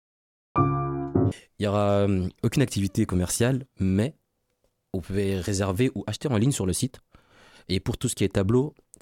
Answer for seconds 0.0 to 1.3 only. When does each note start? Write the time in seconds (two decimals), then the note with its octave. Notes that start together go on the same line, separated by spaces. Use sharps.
0.56 C#2 D6
1.14 D#1 G#1 F#2